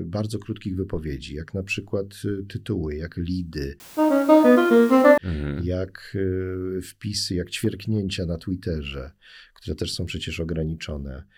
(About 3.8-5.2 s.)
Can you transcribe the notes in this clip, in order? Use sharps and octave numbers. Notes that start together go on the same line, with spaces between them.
D#4
C#4
D#4
B3
F4
A#3
C4
D4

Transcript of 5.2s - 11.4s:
mhm. jak wpisy, jak ćwierknięcia na Twitterze, które też są przecież ograniczone